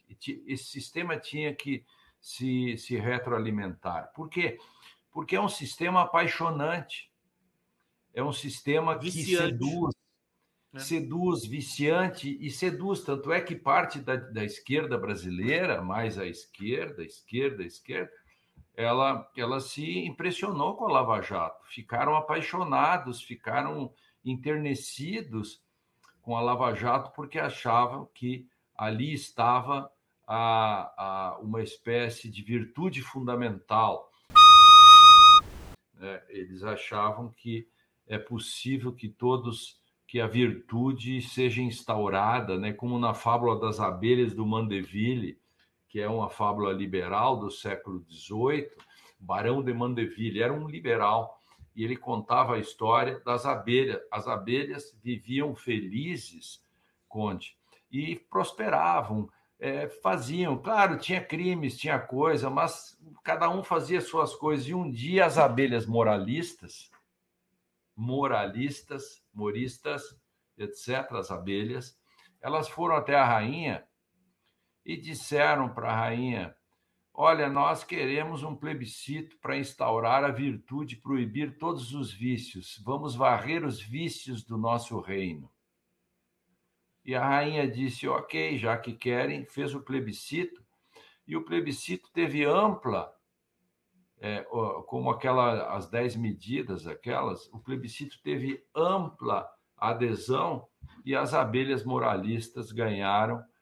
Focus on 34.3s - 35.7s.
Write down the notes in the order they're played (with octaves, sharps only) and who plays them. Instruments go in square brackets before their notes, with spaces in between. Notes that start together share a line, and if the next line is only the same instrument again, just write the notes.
[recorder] D#6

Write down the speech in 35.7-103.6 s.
Né? Eles achavam que é possível que todos que a virtude seja instaurada, né? como na fábula das abelhas do Mandeville, que é uma fábula liberal do século XVIII, Barão de Mandeville era um liberal e ele contava a história das abelhas. As abelhas viviam felizes, Conde, e prosperavam, é, faziam. Claro, tinha crimes, tinha coisa, mas cada um fazia suas coisas. E um dia as abelhas moralistas, moralistas, moristas, etc., as abelhas, elas foram até a rainha e disseram para a rainha: Olha, nós queremos um plebiscito para instaurar a virtude, proibir todos os vícios. Vamos varrer os vícios do nosso reino. E a rainha disse: ok, já que querem, fez o plebiscito, e o plebiscito teve ampla, é, como aquela, as dez medidas, aquelas, o plebiscito teve ampla adesão e as abelhas moralistas ganharam,